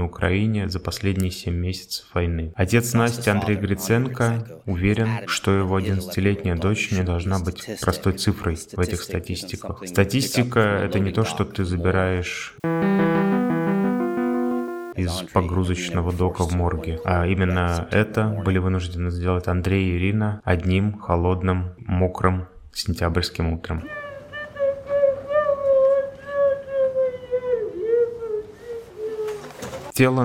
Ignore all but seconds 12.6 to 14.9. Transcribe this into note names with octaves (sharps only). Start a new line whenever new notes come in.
E3
G3
E3
G3
B3
E3
G3
B3
F4
B3
F4
F4
F4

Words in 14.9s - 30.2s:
из погрузочного дока в морге, а Именно это были вынуждены сделать Андрей и Ирина одним холодным, мокрым сентябрьским утром. Тело